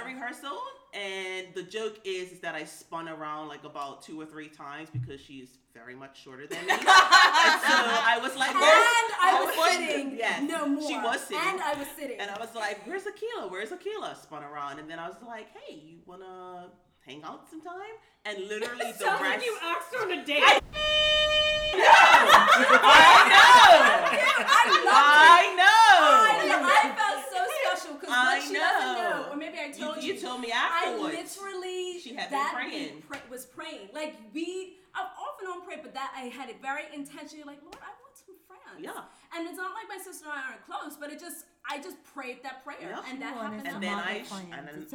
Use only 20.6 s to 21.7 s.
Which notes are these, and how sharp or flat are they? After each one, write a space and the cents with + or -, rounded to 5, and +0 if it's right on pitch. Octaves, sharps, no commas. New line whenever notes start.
D#5 -35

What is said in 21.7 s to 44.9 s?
know. I know. I, I felt so special because I what she doesn't know. know, or maybe I told you you. told me afterwards. I literally She had been praying. week pra- was praying. Like we, I've often on prayer, but that I had it very intentionally. Like Lord, I want some friends. Yeah. And it's not like my sister and I aren't close, but it just I just prayed that prayer, Yeah. and that wanted happened. some to then. I sh- and then- It's